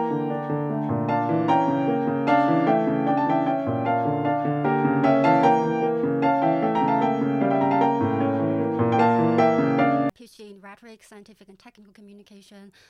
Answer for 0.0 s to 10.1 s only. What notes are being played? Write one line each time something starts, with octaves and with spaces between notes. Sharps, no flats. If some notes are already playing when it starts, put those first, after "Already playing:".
Already playing: E3 A#3 G5 A#5
D3
D4
D3
A3
A#2
D4 F5 A5
E3
C#4 G5 A#5
C#3
A#3
C#3
D4 F5 A5
E3
A3 E5 G5
C#3
D4 G5
A5
E3 E5 G5
C#4 E5 G5
A#2
A#3 F5 A5
D3
D4 F5 A5
D3
A#3 G4 A#4
C#3
C#4 E5 G5
E3 F5 A5
A#3 G5 A#5
E3
A#3
C#3
C#4 F5 A5
E3 E5 G5
A3 E5 G5
G5 A#5
C#3
F5 A5
A#3 E5 G5
C#3
G3 D5 F5
E5 G5
C#3 G5 A#5
F5 A5
A#3 G5 A#5
A2
C#4
E3
A#3
A#2
G5
A#3 F5 A5
E3
A#3 E5 G5
C#3
D4 D5 F5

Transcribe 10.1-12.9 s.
PhD in rhetoric, scientific and technical communication,